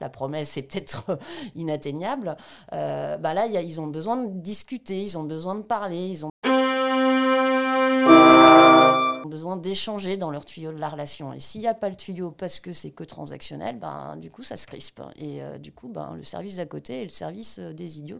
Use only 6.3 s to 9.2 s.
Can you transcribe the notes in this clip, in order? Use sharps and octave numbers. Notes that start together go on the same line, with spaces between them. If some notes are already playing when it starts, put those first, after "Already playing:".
C4
C3 D#3 E4 D6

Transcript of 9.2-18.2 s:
besoin d'échanger dans leur tuyau de la relation. Et s'il n'y a pas le tuyau parce que c'est que transactionnel, ben du coup ça se crispe. Et euh, du coup, ben le service d'à côté est le service euh, des idiots